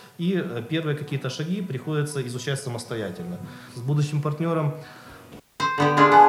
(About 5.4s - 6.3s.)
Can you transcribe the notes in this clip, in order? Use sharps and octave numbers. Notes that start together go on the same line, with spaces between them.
C5
D3 B3 G4
G#3 D4 F4
B3 G#5 A5 F#6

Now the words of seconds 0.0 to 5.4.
и э, первые какие-то шаги приходится изучать самостоятельно. С будущим партнером